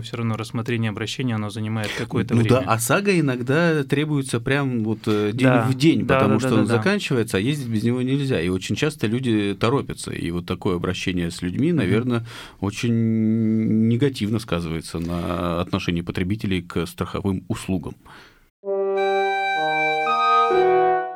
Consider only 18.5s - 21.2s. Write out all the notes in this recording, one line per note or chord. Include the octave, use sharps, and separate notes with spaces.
G3
G5
D#3
A#3 D#6
E3 F#4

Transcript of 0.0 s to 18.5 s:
все равно рассмотрение обращения, оно занимает какое-то ну, время. Да, ОСАГО иногда требуется прям вот э, день да, в день, да, потому да, что да, он да, заканчивается, а ездить без него нельзя. И очень часто люди торопятся. И вот такое обращение с людьми, наверное, mm-hmm. очень негативно сказывается на отношении потребителей к страховым услугам.